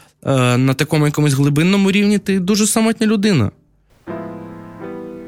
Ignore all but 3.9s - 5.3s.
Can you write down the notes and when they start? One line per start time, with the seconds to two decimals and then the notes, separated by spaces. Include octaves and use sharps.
4.07 A2 F3 G#3 B3 E4
4.79 E3 G3 B3